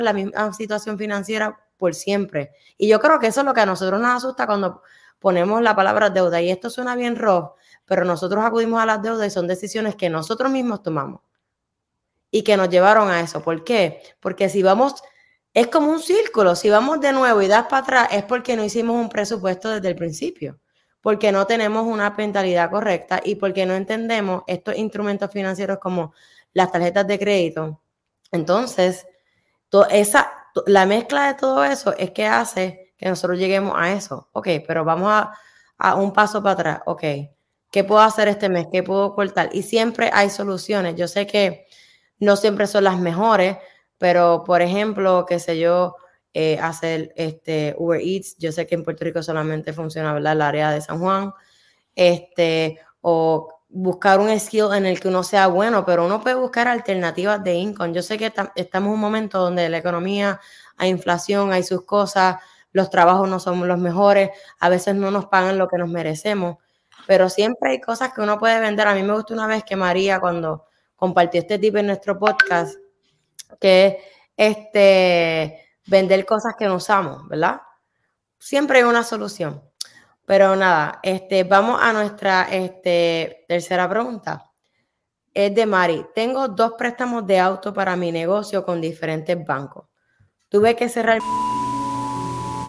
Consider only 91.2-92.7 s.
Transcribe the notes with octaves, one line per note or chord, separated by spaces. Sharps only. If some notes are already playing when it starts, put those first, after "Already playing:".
Already playing: A3 D4 B5
B2
C#2
C#4
B2
E2
F#1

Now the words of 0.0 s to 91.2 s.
la misma situación financiera por siempre. Y yo creo que eso es lo que a nosotros nos asusta cuando ponemos la palabra deuda. Y esto suena bien rojo, pero nosotros acudimos a las deudas y son decisiones que nosotros mismos tomamos y que nos llevaron a eso. ¿Por qué? Porque si vamos, es como un círculo, si vamos de nuevo y das para atrás, es porque no hicimos un presupuesto desde el principio porque no tenemos una mentalidad correcta y porque no entendemos estos instrumentos financieros como las tarjetas de crédito. Entonces, esa, la mezcla de todo eso es que hace que nosotros lleguemos a eso. Ok, pero vamos a, a un paso para atrás. Ok, ¿qué puedo hacer este mes? ¿Qué puedo cortar? Y siempre hay soluciones. Yo sé que no siempre son las mejores, pero por ejemplo, qué sé yo, eh, hacer este Uber Eats. Yo sé que en Puerto Rico solamente funciona ¿verdad? el área de San Juan. Este, o buscar un skill en el que uno sea bueno, pero uno puede buscar alternativas de income. Yo sé que estamos en un momento donde la economía, hay inflación, hay sus cosas, los trabajos no son los mejores, a veces no nos pagan lo que nos merecemos, pero siempre hay cosas que uno puede vender. A mí me gustó una vez que María, cuando compartió este tip en nuestro podcast, que este vender cosas que no usamos, ¿verdad? Siempre hay una solución. Pero nada, este, vamos a nuestra este, tercera pregunta. Es de Mari. Tengo dos préstamos de auto para mi negocio con diferentes bancos. Tuve que cerrar